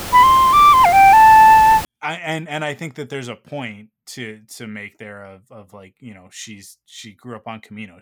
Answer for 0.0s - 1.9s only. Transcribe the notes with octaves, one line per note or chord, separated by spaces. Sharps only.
B5
C6
D6
C6
F5
G5
A5